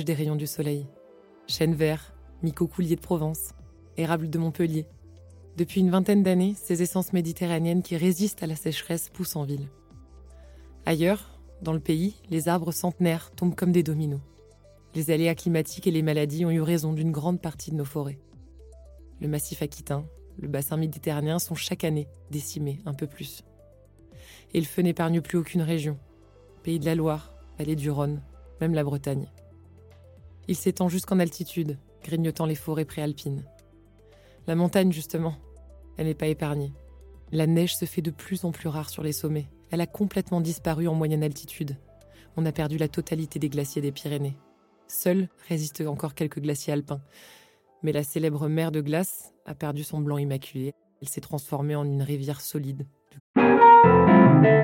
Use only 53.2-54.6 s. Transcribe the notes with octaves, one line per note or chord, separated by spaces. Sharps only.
B3 C#4 G4 A#4 C#5 G#5
A#4 A#5
F2 C3 F3 A4 B4
F#3 G#3 C4 C#4 E4 F4
C3 D#3
D3 A4 E5